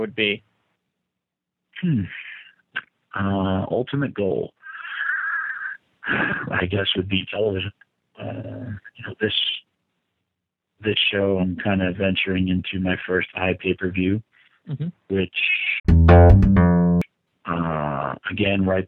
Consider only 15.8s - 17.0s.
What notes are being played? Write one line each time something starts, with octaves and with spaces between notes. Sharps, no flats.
E2
F2
G2
G2
F2